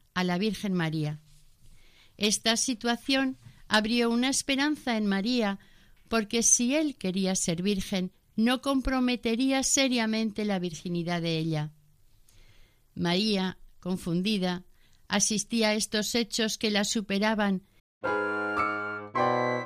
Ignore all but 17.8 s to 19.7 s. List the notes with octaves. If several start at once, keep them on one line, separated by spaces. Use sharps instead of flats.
G#2 G#4 B4 C5 F6
D6 E6 C#7
B2 E4 F#4 C5 D5 G5 C6 B6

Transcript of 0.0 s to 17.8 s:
a la Virgen María. Esta situación abrió una esperanza en María, porque si él quería ser virgen, no comprometería seriamente la virginidad de ella. María, confundida, asistía a estos hechos que la superaban,